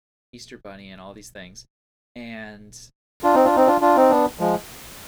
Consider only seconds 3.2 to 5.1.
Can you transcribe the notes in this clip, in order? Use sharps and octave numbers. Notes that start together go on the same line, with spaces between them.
D4 F4
C4 D#4
D4 F4
C4 D#4
D4 F4
D4 F4
C4 D#4
B3 D4
F3 G#3